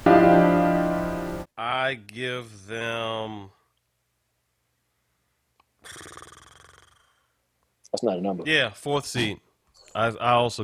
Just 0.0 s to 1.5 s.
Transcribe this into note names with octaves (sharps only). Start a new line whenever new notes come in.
F3 D4 E4 G4 D#5 F5